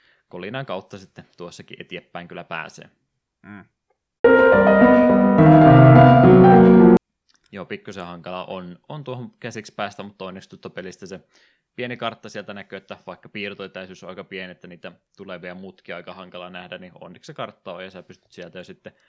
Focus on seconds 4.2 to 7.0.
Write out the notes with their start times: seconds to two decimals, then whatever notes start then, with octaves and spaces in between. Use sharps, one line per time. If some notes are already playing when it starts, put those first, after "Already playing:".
4.24 C4 A#4
4.39 C5
4.52 G3 D5
4.67 D#5
4.81 B3
5.10 G3
5.38 D#3 E5
5.46 F5
5.53 E5
5.61 F5
5.66 C3 E5
5.77 F5
5.84 E5
5.95 B3 F5
6.23 F#3
6.44 G5
6.52 A#3 F#5
6.79 F3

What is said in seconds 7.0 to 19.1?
Joo, pikkusen hankala on, on tuohon käsiksi päästä, mutta onnistuttu pelistä se pieni kartta sieltä näkyy, että vaikka piirtoetäisyys on aika pieni, että niitä tulevia mutkia aika hankala nähdä, niin onneksi se kartta on ja sä pystyt sieltä jo sitten